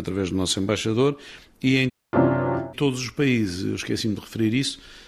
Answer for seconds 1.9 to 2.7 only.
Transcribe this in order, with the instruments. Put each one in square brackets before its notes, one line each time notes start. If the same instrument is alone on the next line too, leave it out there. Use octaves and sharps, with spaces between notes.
[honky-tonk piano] F#2 C3 E3 C#4 D4 F4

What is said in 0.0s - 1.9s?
através do nosso embaixador, e em